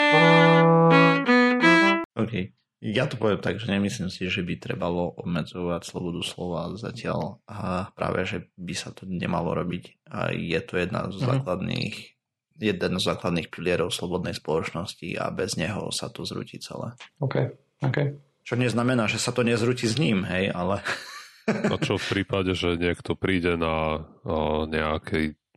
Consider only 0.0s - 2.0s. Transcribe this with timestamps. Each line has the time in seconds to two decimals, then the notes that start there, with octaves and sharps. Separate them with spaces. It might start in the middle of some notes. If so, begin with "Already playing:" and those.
Already playing: D4
0.13 D#3
0.19 E3
0.91 C#4
1.26 B3
1.62 F3 E4
1.80 G3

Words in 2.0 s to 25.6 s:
OK. Ja to poviem tak, že nemyslím si, že by trebalo obmedzovať slobodu slova zatiaľ a práve, že by sa to nemalo robiť. A je to jedna z mhm. základných jeden z základných pilierov slobodnej spoločnosti a bez neho sa to zrúti celé. OK, OK. Čo neznamená, že sa to nezrúti s ním, hej, ale... A čo v prípade, že niekto príde na o, nejaký